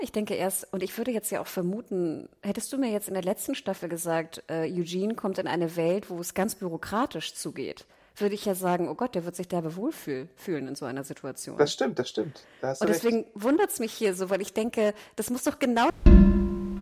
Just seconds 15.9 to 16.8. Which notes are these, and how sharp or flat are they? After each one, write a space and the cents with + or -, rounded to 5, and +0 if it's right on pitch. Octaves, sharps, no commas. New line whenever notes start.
G3 +0 F4 -5